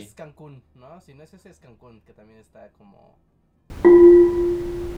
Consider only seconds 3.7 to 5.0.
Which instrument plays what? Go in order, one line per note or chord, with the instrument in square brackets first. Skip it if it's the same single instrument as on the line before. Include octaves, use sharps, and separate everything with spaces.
[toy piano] F4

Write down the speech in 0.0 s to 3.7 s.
es Cancún, ¿no? Si no es ese es Cancún, que también está como